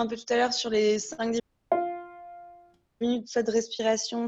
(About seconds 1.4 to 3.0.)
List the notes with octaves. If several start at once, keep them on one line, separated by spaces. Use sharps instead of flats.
F4